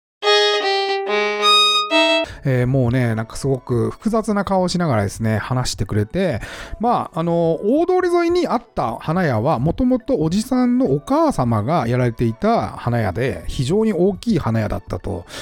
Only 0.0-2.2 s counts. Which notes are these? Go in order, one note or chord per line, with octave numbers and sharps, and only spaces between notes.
G#4 D#5
G4
G#3
D#6
D#4 E5